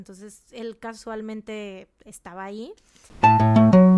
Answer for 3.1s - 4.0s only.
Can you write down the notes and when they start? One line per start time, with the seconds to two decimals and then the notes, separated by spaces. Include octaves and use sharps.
3.23 A2 A5
3.40 A2
3.56 A3
3.73 F#3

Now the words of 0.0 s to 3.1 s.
Entonces él casualmente estaba ahí.